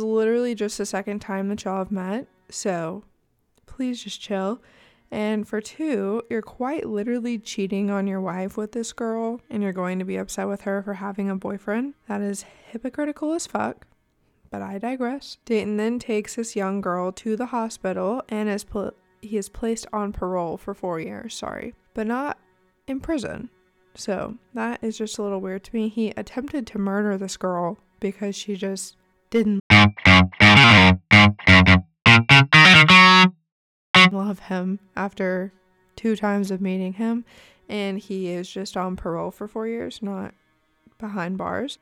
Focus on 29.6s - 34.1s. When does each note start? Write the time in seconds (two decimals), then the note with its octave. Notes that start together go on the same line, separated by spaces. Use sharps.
29.71 G#2
30.07 F#2
30.42 G#2
30.56 C#3
30.64 A#2
30.70 G#2
30.77 F#2
31.13 G#2
31.48 F#2
31.67 F#2
32.07 A#2
32.31 C#3
32.54 D#3
32.65 F#3
32.75 D#3
32.90 F#3
33.96 F#3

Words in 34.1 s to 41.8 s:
love him after two times of meeting him, and he is just on parole for four years, not behind bars.